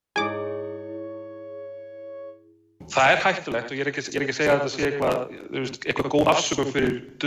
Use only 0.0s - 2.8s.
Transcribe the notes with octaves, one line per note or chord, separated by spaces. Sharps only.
G#2 G#3 E4 G#4 C#5 G#5 D6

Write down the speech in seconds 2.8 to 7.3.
það er hættulegt og ég er ekki, ég er ekki að segja að þetta sé eitthvað, eitthvað góð afsökum fyrir,